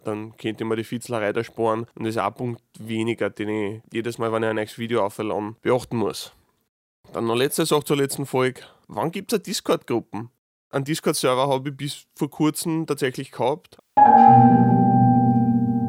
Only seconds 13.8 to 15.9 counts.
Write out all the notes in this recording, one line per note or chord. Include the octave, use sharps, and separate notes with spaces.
G#5
A#3 G5
B2
G3
G3
B2
A#3
A#3